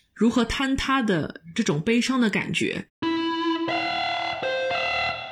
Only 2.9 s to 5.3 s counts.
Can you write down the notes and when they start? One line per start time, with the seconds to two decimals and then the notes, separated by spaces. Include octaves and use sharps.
3.03 E4
3.69 E5 F5
4.43 C5
4.71 E5 F5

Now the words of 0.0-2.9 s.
如何坍塌的这种悲伤的感觉？